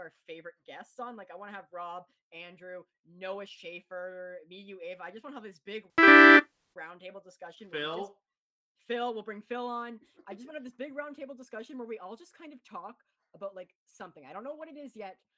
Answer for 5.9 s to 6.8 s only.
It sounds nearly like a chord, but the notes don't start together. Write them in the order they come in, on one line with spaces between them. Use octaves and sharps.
E4 G4 D4